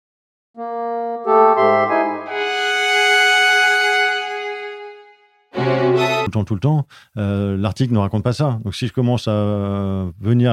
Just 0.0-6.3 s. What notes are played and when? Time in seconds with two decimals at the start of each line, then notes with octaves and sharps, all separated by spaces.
0.57 A#3
1.26 A3 G4 A4
1.57 G#2 G4 E5 C6
1.89 D#4 E4 G#5
2.29 G#4 F#5
5.54 C3 C#4 F#4
5.94 A4 E5 D#6